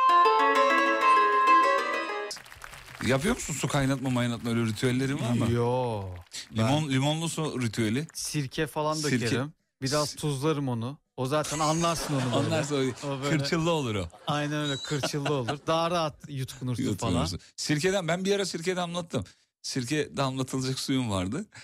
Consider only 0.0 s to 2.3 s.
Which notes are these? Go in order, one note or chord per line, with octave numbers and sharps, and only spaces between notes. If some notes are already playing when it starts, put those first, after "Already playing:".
Already playing: C5
F4
A4
C#4
C4 C#5
E4
C#5
A3
D#4 C5
G#4
C4
E4 C5
G4 C#5
B3 D5
E4 D#5
G#4